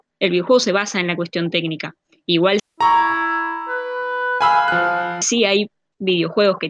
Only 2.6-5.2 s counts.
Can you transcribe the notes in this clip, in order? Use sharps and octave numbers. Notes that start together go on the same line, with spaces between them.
E4 A#5 C#6
B4
F5 G#5 B5 E6
F3 F#6